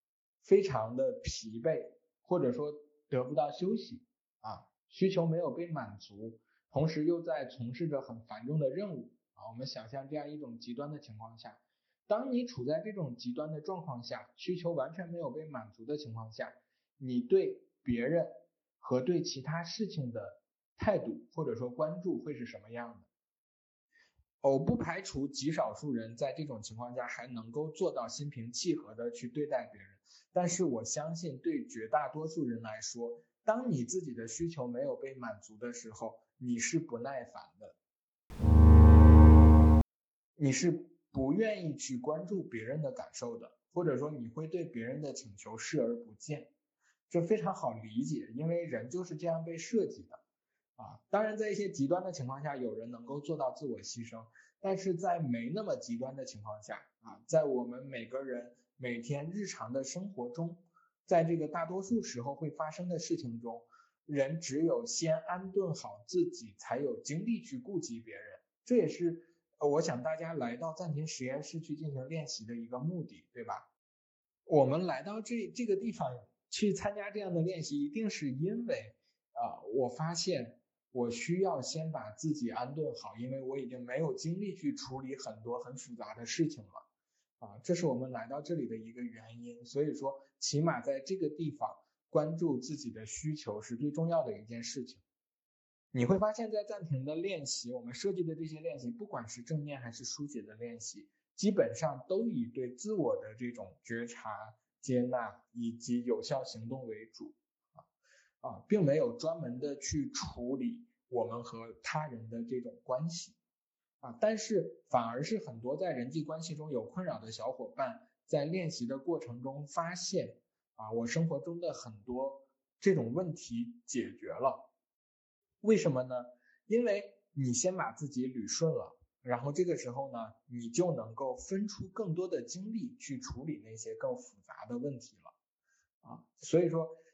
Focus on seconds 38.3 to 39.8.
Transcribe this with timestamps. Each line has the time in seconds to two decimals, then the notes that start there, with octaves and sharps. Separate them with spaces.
38.42 D#2 G#2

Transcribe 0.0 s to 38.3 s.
非常的疲惫，或者说得不到休息啊。需求没有被满足，同时又在从事着很繁重的任务啊！我们想象这样一种极端的情况下，当你处在这种极端的状况下，需求完全没有被满足的情况下，你对别人和对其他事情的态度或者说关注会是什么样的。我不排除极少数人在这种情况下还能够做到心平气和的去对待别人，但是我相信对绝大多数人来说，当你自己的需求没有被满足的时候，你是不耐烦的，